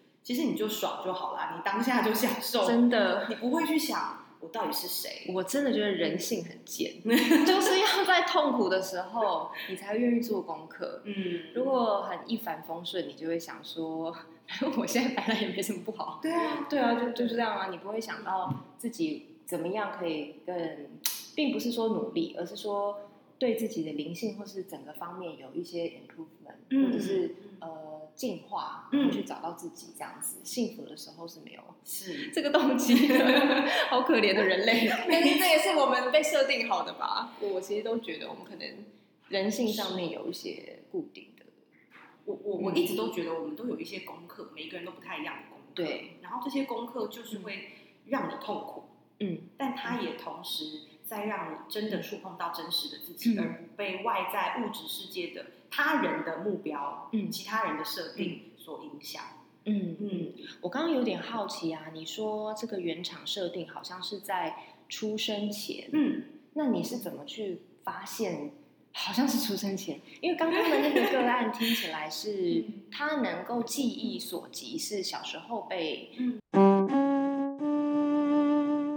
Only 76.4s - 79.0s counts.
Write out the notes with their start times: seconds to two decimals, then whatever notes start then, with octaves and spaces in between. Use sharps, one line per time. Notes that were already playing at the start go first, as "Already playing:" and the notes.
76.54 G3
76.90 C#4
77.61 D4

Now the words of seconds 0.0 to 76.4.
其实你就爽就好啦，你当下就享受，真的，你不会去想我到底是谁。我真的觉得人性很贱， 就是要在痛苦的时候，你才愿意做功课。嗯，如果很一帆风顺，你就会想说，我现在摆烂也没什么不好。对啊，对啊，就就是这样啊，你不会想到自己怎么样可以更，并不是说努力，而是说 对自己的灵性或是整个方面有一些 improvement，、嗯或者是嗯呃进化，嗯去找到自己这样子。幸福的时候是没有是 这个动机的，好可怜的人类。但是这也是我们被设定好的吧？我其实都觉得我们可能人性上面有一些固定的。我我我一直都觉得我们都有一些功课，每个人都不太一样的功课。对，然后这些功课就是会让你痛苦，嗯，但它也同时在让你真的触碰到真实的自己，嗯。而不被外在物质世界的他人的目标、嗯。其他人的设定所影响。嗯。嗯，我刚刚有点好奇啊，你说这个原厂设定好像是在出生前，嗯，那你是怎么去发现？好像是出生前，因为刚刚的那个个案听起来是 嗯。他能够记忆所及，是小时候被嗯。